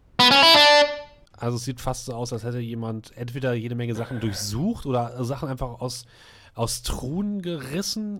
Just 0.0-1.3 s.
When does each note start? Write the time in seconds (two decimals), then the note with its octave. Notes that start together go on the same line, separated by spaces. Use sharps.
0.20 B3
0.31 C#4
0.43 E4
0.54 D4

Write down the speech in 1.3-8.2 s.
Also es sieht fast so aus, als hätte jemand entweder jede Menge Sachen durchsucht oder Sachen einfach aus, aus Truhen gerissen.